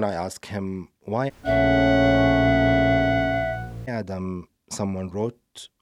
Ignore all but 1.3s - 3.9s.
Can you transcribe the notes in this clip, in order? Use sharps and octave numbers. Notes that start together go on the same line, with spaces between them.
A#1 C#3 A3 C#4 E5 F#5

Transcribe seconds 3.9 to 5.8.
Adam, someone wrote